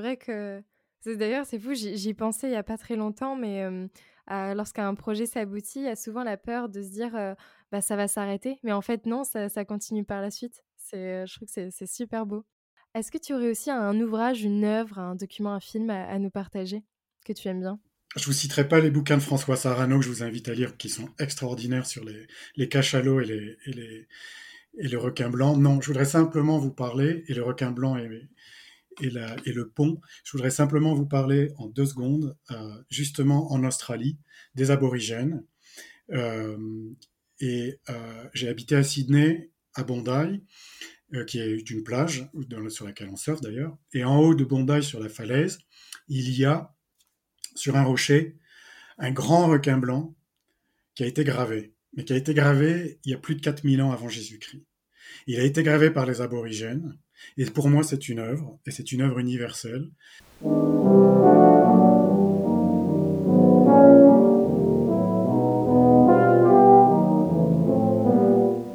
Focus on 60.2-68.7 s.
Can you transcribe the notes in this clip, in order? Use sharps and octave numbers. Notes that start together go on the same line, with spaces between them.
D#3 G#3 B3 D4
C3 E3 G3
F3 A3 D4 F#4
A#2 F#3 A#3 D4 F#4
G2 E3 G3
F#2 D3 F3 A#3 D#4
F#2 D#3 G3
G#2 D#3 F#3 B3
A#2 F3 G#3 C#4
D3 G3 A#3
F2 C3 D#3 G3 A#3
A2 F#3 B3 E4
B2 G#3 B3 D#4
E2 B2 G#3 B3 D#4
B2 G3 C4 F4
B2 G3 B3 E4 G4
D#3 F#3 A#3 D#4
F2 C#3 E3 A3
A2 F3 A3 C4
A#2 G3 B3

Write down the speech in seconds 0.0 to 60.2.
vrai que D'ailleurs, c'est fou, j'y pensais il n'y a pas très longtemps, mais lorsqu'un projet s'aboutit, il y a souvent la peur de se dire bah, ça va s'arrêter. Mais en fait, non, ça, continue par la suite. je trouve que c'est super beau. Est-ce que tu aurais aussi un ouvrage, une œuvre, un document, un film à, nous partager que tu aimes bien? Je vous citerai pas les bouquins de François Sarano que je vous invite à lire, qui sont extraordinaires sur les, cachalots et, les, et, les. Non, je voudrais simplement vous parler, et le requin blanc et, le pont. Je voudrais simplement vous parler en deux secondes, euh, justement en Australie, des aborigènes. Euh, et euh, j'ai habité à Sydney, à Bondi, qui est une plage sur laquelle on surfe d'ailleurs. Et en haut de Bondi, sur la falaise, il y a, sur un rocher, un grand requin blanc qui a été gravé, mais qui a été gravé il y a plus de 4000 ans avant Jésus-Christ. Il a été gravé par les aborigènes, et pour moi, c'est une œuvre, et c'est une œuvre universelle,